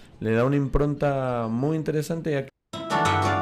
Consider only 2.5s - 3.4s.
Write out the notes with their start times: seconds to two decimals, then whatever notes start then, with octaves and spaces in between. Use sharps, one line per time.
2.73 E4
2.90 D#3 E3 D4 F#4 A4
3.05 G2 E4 E5 F#5 G5
3.22 F#4 G#4 D5 F5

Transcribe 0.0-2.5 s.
le da una impronta muy interesante.